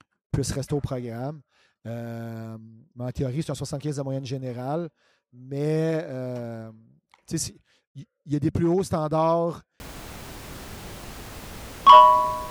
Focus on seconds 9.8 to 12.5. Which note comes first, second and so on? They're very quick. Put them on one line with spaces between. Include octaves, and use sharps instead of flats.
C#6 B5 D#5